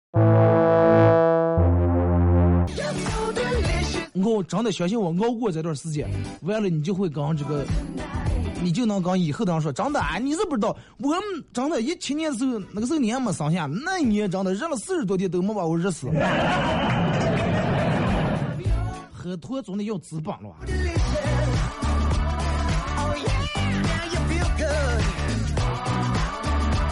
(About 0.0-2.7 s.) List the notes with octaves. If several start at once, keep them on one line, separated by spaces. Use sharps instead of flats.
A2 E3
F2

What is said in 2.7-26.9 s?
我真的相信我熬过这段时间，完了你就会跟这个，你就能跟以后的人说，真的，你是不知道，我们真的，一七年的时候那个时候你还没上下，那一年真的热了四十多天都没把我热死。喝脱总得要资本了。